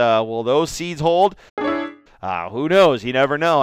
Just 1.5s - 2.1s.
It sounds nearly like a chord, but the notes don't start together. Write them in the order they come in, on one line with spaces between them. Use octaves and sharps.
G#4 D4 C#5 E4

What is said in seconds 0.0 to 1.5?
Uh, will those seeds hold?